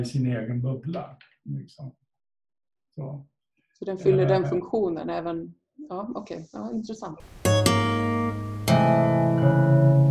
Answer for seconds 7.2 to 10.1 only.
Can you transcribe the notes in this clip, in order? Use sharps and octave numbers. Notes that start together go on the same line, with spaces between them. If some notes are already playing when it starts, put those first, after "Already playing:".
G#2 C#5
A#3
C3 E3 G#3 A3
C#3 F#6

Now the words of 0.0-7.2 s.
sin egen bubbla. Liksom. Så. Så den fyller den eh, funktionen även... Ja, okej. Okay. Ja, intressant.